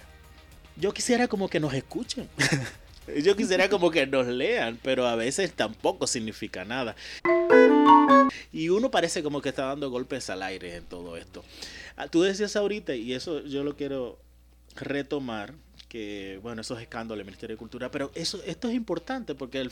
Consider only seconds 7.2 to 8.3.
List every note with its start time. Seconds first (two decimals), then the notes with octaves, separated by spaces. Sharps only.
7.25 F4 E5
7.50 C4 A4 B4
7.68 D4
7.86 A#5 C#6
8.08 C4 C#5 C#6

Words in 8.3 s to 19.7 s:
Y uno parece como que está dando golpes al aire en todo esto. Ah, Tú decías ahorita, y eso yo lo quiero retomar, que bueno, esos escándalos del Ministerio de Cultura, pero eso, esto es importante porque al